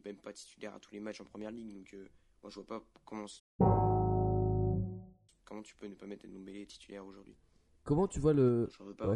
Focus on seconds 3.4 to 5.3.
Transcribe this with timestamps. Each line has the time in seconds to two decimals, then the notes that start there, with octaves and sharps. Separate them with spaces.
3.60 G#1 F#3